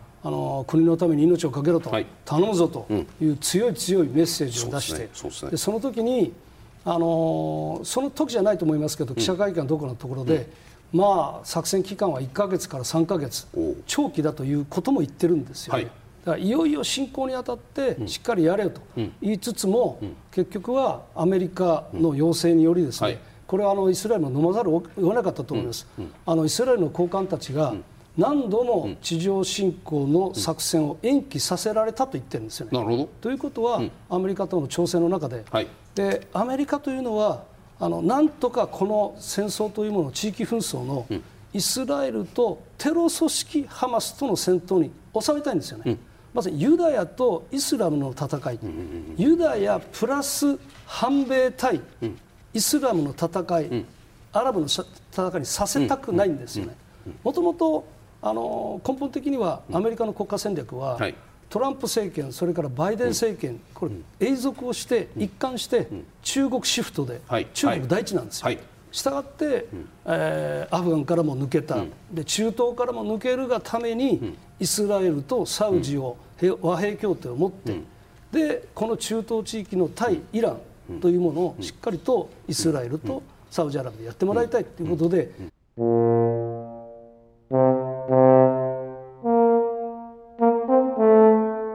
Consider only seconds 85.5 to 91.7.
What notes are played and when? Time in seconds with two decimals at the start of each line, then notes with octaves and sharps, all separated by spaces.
85.79 A#2
87.52 C3
88.10 C3
89.24 A#3
90.41 A#3
90.69 C4
90.98 A3